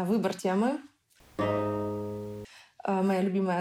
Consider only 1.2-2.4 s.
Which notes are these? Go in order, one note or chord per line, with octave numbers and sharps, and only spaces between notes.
G#2 D#4 E5